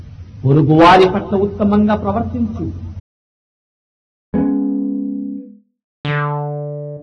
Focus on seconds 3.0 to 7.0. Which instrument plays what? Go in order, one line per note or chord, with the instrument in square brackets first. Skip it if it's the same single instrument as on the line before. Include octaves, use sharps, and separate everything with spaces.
[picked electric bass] G#3 B3 C#4
[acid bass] D3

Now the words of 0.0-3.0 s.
పొరుగు వారి పట్ల ఉత్తమంగా ప్రవర్తించు.